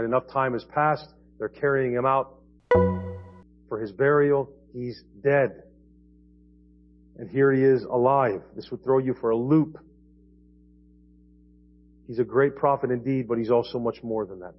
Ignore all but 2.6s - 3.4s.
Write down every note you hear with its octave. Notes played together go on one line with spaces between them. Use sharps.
F#2 B4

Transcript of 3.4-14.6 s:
for his burial. He's dead. And here he is alive. This would throw you for a loop. He's a great prophet indeed, but he's also much more than that.